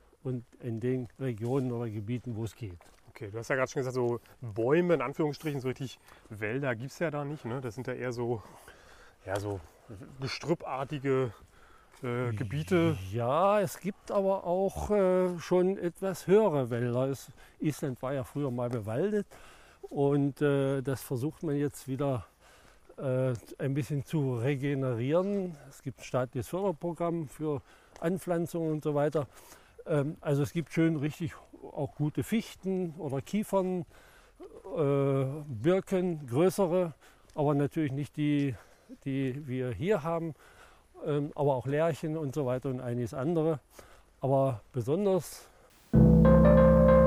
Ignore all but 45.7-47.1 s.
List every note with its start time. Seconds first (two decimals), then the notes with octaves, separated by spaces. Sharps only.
45.94 C2 C3 E3 A3
46.25 C5
46.45 D5
46.57 C5
46.88 C5